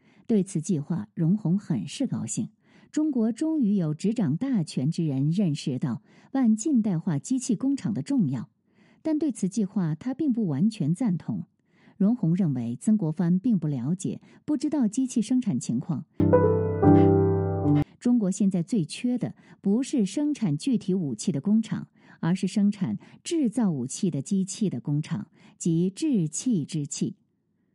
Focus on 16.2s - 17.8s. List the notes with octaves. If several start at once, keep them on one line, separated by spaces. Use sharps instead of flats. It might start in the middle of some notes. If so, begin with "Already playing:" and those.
Already playing: G2 E3
B4
A4
G2 E3 G4
D3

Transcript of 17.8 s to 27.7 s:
中国现在最缺的不是生产具体武器的工厂，而是生产制造武器的机器的工厂，即制器之器。